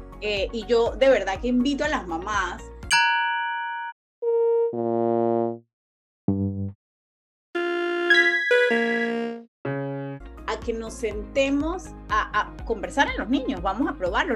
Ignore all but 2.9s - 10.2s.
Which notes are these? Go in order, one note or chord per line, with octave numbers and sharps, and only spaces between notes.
A#5 F#6 G#6 D7 F#7
A#4
A#2
G2
F4
G#6 B6
B4
A#3
C#3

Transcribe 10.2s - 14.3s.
a que nos sentemos a, conversar en los niños, vamos a probarlo.